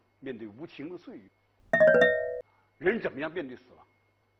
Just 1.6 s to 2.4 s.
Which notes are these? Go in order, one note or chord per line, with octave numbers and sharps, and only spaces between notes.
E5
D#5
C#5
B4
E5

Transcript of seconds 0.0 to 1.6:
面对无情的岁月，